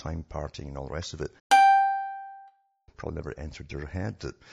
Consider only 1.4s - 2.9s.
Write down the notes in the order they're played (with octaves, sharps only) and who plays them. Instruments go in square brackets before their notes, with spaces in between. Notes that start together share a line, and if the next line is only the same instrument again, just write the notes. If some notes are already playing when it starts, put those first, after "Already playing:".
[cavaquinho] G5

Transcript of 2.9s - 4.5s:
Probably never entered their head that